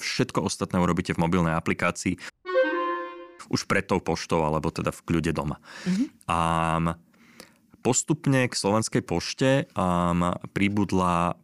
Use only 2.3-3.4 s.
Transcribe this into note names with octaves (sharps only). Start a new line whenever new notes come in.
F#4
C5
D#4
F4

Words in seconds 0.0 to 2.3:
všetko ostatné urobíte v mobilnej aplikácii